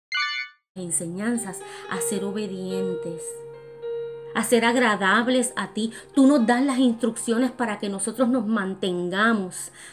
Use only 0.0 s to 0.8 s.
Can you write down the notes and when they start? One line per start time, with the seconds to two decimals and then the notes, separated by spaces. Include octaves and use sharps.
0.12 C7
0.14 F#6
0.17 D6
0.20 C#7
0.22 A6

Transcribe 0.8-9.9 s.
enseñanzas a ser obedientes, a ser agradables a ti. Tú nos das las instrucciones para que nosotros nos mantengamos